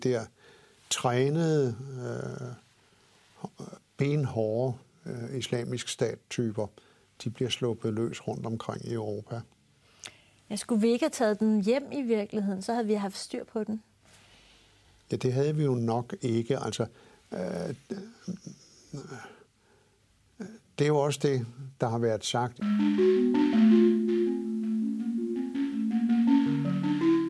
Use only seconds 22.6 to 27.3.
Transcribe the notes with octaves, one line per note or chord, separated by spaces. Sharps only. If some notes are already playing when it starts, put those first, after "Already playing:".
G#3
D4
F#4
B3
D4
A3
F4
F4
F4
C4
A3
A3
C#4
A#3
F4
C4
C#4
A3
A#3
A#3
C#4
D3
F#3
D4
E4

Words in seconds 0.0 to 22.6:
der trænede, uh, benhårde uh, islamisk stattyper, de bliver sluppet løs rundt omkring i Europa. Jeg skulle vi ikke have taget den hjem i virkeligheden, så havde vi haft styr på den. Ja, det havde vi jo nok ikke. Altså, øh, det er jo også det, der har været sagt.